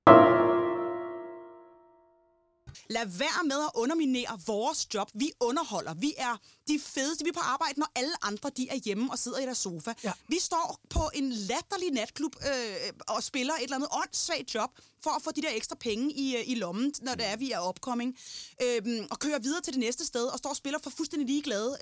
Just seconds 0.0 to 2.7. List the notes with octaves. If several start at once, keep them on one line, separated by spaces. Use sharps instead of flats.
F4 A#4 C#5 E5 C6 D6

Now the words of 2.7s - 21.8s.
Lad være med at underminere vores job. Vi underholder. Vi er de fedeste. Vi er på arbejde, når alle andre de er hjemme og sidder i deres sofa. Ja. Vi står på en latterlig natklub øh, og spiller et eller andet åndssvagt job for at få de der ekstra penge i, øh, i lommen, når det er, vi er upcoming. Øh, og kører videre til det næste sted og står og spiller for fuldstændig ligeglade